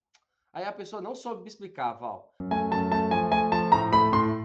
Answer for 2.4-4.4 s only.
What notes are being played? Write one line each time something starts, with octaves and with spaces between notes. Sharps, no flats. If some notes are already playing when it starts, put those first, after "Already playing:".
Already playing: F#2
A3 G#5
F#2 A5
A3 A5
F3 G#5
A3 G#5
F3 A5
A2 A#5
A3 B5
A2 C6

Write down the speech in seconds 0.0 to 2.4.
Aí a pessoa não soube me explicar, Val.